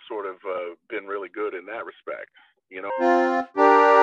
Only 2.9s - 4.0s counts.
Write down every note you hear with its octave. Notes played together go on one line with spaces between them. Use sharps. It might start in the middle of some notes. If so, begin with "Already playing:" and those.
Already playing: C5 A#5
C4 F4
D4 G4 A#4 G5 A#5